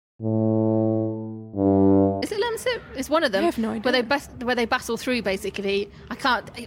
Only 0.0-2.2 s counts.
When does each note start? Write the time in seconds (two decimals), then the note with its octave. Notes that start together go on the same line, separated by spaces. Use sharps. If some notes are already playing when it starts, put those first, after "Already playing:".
0.22 A2
1.56 G2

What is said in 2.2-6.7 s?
Is it Lemsip? It's one of them. I have no Where they idea. bas- where they battle through basically. I can't.